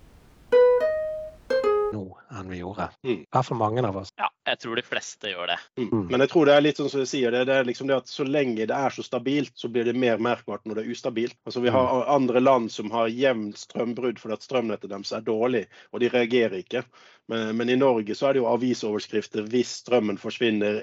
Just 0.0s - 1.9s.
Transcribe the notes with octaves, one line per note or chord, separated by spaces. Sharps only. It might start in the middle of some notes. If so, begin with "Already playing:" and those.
B4
D#5
C5
G#4